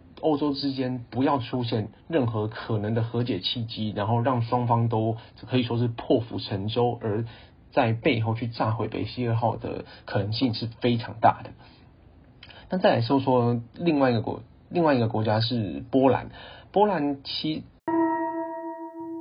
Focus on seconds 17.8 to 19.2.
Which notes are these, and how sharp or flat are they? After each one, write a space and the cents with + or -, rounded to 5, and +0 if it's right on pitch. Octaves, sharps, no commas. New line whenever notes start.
E4 +0 A#5 +25